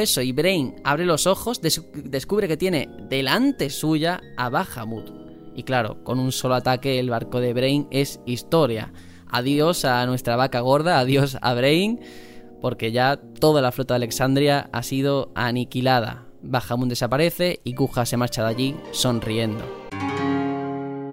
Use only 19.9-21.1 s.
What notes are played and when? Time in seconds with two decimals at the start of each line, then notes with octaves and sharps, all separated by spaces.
19.92 G2
20.00 C#4
20.08 C#3
20.17 F3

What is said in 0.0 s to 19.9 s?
eso y Brain abre los ojos, des- descubre que tiene delante suya a Bahamut. Y claro, con un solo ataque el barco de Brain es historia. Adiós a nuestra vaca gorda, adiós a Brain, porque ya toda la flota de Alexandria ha sido aniquilada. Bahamut desaparece y Kuja se marcha de allí sonriendo.